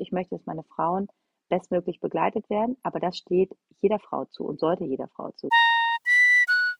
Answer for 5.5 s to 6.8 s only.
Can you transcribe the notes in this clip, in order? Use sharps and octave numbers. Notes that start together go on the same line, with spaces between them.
A#5
B6
F#6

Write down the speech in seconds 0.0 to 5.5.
Ich möchte, dass meine Frauen bestmöglich begleitet werden. Aber das steht jeder Frau zu und sollte jeder Frau zu.